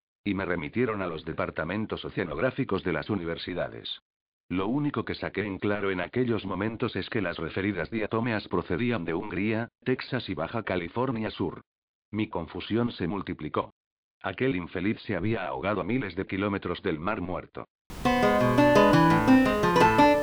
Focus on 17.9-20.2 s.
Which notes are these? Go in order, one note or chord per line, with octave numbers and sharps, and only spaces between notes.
B3 C5
G#3
B2
D4
G#3 B4
E3
A2
C4
G#3
F3
B4
A2 A4
D4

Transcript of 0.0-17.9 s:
Y me remitieron a los departamentos oceanográficos de las universidades. Lo único que saqué en claro en aquellos momentos es que las referidas diatómeas procedían de Hungría, Texas y Baja California Sur. Mi confusión se multiplicó. Aquel infeliz se había ahogado a miles de kilómetros del mar muerto.